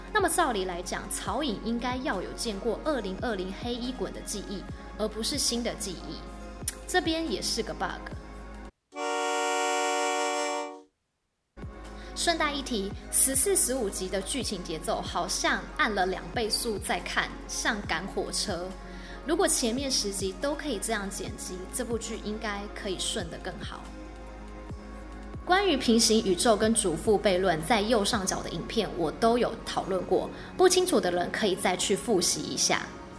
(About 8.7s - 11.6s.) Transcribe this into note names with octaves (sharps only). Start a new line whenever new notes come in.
D4 F#4 A#4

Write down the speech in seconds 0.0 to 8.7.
那么照理来讲，曹隐应该要有见过二零二零黑衣衮的记忆，而不是新的记忆，这边也是个 bug。